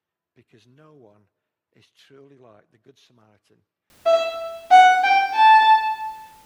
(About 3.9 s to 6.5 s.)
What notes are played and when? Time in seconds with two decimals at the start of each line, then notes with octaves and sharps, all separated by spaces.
4.06 E5
4.71 F#5
5.03 G5
5.35 A5